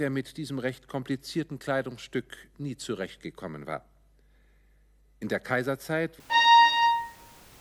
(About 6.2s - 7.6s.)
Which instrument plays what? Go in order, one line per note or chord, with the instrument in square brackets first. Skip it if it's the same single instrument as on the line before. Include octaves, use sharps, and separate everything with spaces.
[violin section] A#5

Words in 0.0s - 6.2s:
er mit diesem recht komplizierten Kleidungsstück nie zurechtgekommen war. In der Kaiserzeit